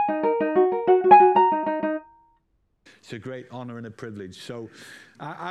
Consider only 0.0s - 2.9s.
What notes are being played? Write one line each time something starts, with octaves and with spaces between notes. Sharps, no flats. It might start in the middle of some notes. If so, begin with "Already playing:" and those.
Already playing: G#5
D#4
A#4
D#4
F#4
A#4
F#4 F#5
F#4
G#5
F#4
F#4 A#5
D#4
D#4
D#4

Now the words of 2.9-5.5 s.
it's a great honor and a privilege. So I,